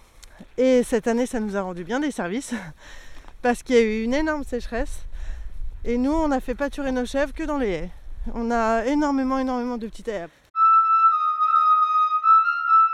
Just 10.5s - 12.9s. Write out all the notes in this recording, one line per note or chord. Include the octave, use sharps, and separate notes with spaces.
E6
E6
D#6
D#6
E6
D#6
D#6
E6
F6
E6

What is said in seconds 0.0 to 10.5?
Et cette année, ça nous a rendu bien des services parce qu'il y a eu une énorme sécheresse. Et nous, on a fait pâturer nos chèvres que dans les haies. On a énormément, énormément de petites haies.